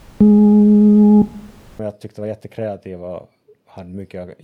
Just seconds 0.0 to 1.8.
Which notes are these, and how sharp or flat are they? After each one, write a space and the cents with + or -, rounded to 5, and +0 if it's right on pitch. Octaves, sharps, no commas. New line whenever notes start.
G#3 +10